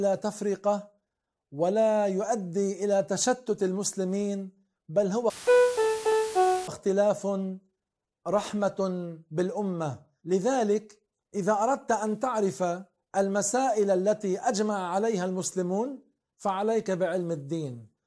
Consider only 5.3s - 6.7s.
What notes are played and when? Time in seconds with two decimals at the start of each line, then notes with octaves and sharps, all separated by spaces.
5.47 B4
5.77 A4
6.06 A4
6.35 F#4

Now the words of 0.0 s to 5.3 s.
إلى تفرقة ولا يؤدي إلى تشتت المسلمين بل هو